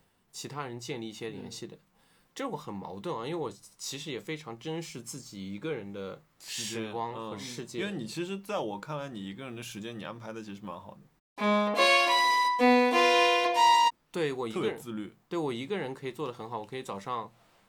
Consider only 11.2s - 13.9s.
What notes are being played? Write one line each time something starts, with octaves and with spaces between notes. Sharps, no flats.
G#3
F4 C#5
B5
B3
F4 B4
A#5 B5